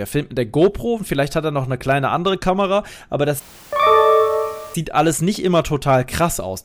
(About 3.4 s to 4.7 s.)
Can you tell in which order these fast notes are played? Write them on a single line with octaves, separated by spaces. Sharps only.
D5 C#6 D6 D#5 A4